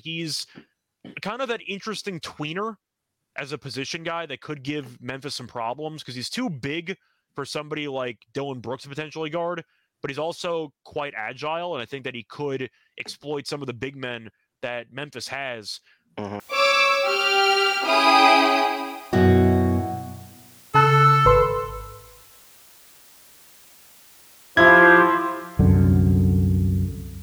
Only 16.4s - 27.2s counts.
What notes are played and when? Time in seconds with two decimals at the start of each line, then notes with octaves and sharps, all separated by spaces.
16.53 C#5 D6 E6
17.06 G4 F6
17.85 C#4 E4 G#4 G5 D#6
19.13 F#2 B2 E4 F#4
20.75 C#3 A4 A5 F#6
21.25 G#1 B4 C6
24.57 F3 E4 F4 G4 C5 G#6
25.59 C2 F#2 D3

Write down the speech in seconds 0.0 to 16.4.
he's kind of that interesting tweener as a position guy that could give Memphis some problems because he's too big for somebody like Dillon Brooks to potentially guard, but he's also quite agile, and I think that he could exploit some of the big men that Memphis has. Mhm.